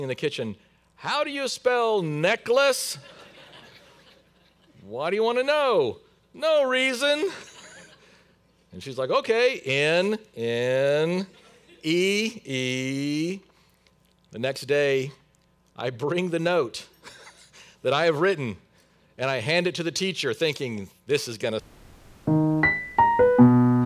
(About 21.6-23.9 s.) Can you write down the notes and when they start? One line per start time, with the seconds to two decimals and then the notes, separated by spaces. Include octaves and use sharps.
22.27 D#3
22.63 B6
22.98 A#5
23.19 B4
23.38 B2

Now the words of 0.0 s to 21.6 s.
in the kitchen, how do you spell necklace? Why do you want to know? No reason. And she's like, okay, N, N, E, E. The next day, I bring the note that I have written and I hand it to the teacher thinking this is going to